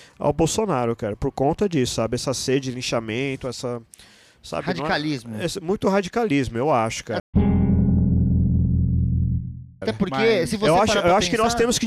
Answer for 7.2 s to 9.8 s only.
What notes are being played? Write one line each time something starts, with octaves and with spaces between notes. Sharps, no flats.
E1 F2 G3 G#3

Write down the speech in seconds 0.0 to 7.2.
ao Bolsonaro, cara. Por conta disso, sabe? Essa sede de linchamento, essa. Sabe? é- Radicalismo. é muito radicalismo, eu acho, cara.